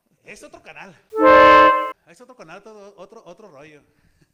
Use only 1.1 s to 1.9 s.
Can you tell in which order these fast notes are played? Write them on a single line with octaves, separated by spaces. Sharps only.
A4 D#4 C5 D5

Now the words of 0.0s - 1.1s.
es otro canal,